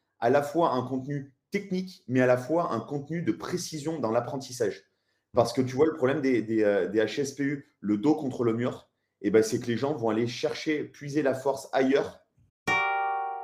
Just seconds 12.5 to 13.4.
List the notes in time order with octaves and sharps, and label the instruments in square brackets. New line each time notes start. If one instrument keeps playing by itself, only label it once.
[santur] F#4 G4 D5 [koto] A#4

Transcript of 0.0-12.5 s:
à la fois un contenu technique, mais à la fois un contenu de précision dans l'apprentissage. Parce que tu vois, le problème des, des, HSPU, le dos contre le mur, eh ben, c'est que les gens vont aller chercher, puiser la force ailleurs